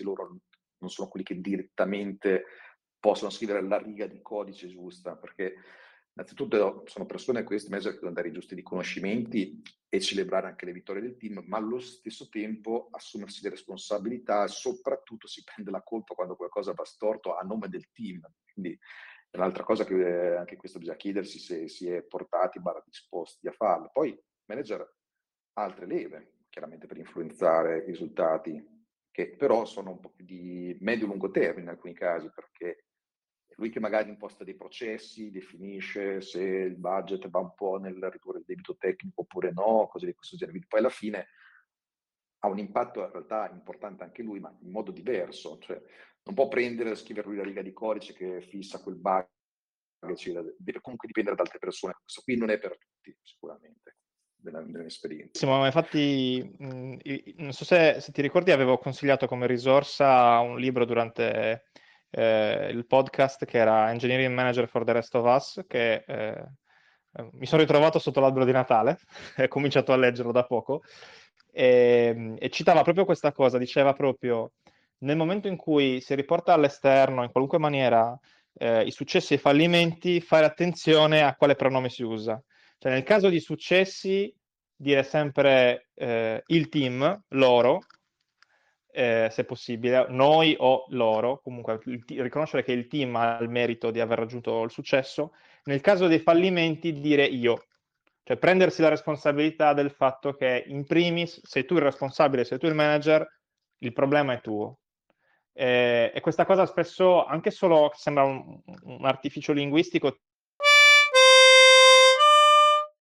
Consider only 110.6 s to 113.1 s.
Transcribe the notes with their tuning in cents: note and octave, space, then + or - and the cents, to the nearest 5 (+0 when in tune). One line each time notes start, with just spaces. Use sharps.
D5 -15
C5 -5
D5 +30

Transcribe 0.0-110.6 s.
loro non sono quelli che direttamente possono scrivere la riga di codice giusta, perché Innanzitutto sono persone queste manager che devono dare i giusti riconoscimenti e celebrare anche le vittorie del team, ma allo stesso tempo assumersi le responsabilità soprattutto si prende la colpa quando qualcosa va storto a nome del team. Quindi è un'altra cosa che eh, anche questo bisogna chiedersi se si è portati, barra disposti a farlo. Poi il manager ha altre leve, chiaramente per influenzare i risultati, che però sono un po' più di medio-lungo termine in alcuni casi, perché lui che magari imposta dei processi, definisce se il budget va un po' nel ridurre il debito tecnico oppure no, cose di questo genere. Poi alla fine ha un impatto in realtà importante anche lui, ma in modo diverso. Cioè, non può prendere e scrivere lui la riga di codice che fissa quel bug, eccetera. deve comunque dipendere da altre persone. Questo qui non è per tutti, sicuramente. Della, della mia esperienza. Sì, ma infatti, mh, non so se, se ti ricordi, avevo consigliato come risorsa un libro durante eh, il podcast che era Engineering Manager for the Rest of Us, che eh, mi sono ritrovato sotto l'albero di Natale, ho cominciato a leggerlo da poco, e, e citava proprio questa cosa, diceva proprio nel momento in cui si riporta all'esterno in qualunque maniera eh, i successi e i fallimenti, fare attenzione a quale pronome si usa. Cioè, nel caso di successi, dire sempre eh, il team, loro, eh, se possibile, noi o loro, comunque il, riconoscere che il team ha il merito di aver raggiunto il successo, nel caso dei fallimenti dire io, cioè prendersi la responsabilità del fatto che in primis sei tu il responsabile, sei tu il manager, il problema è tuo. Eh, e questa cosa spesso, anche solo sembra un, un artificio linguistico,